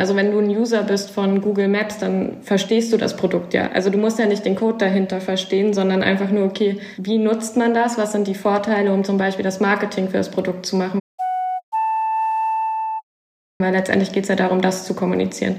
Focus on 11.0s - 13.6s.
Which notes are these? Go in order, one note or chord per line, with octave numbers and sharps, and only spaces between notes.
F#5
A5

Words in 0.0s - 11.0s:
Also wenn du ein User bist von Google Maps, dann verstehst du das Produkt ja. Also du musst ja nicht den Code dahinter verstehen, sondern einfach nur, okay, wie nutzt man das? Was sind die Vorteile, um zum Beispiel das Marketing für das Produkt zu machen?